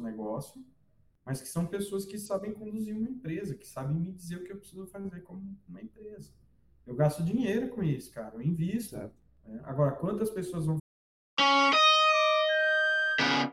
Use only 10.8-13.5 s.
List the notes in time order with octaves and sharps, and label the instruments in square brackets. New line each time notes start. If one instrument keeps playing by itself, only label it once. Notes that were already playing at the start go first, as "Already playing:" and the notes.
[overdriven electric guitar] C#4 [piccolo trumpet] C#6
[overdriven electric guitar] D#5 [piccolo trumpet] D#6
[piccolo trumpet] D6
G6
[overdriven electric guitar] C#3 B3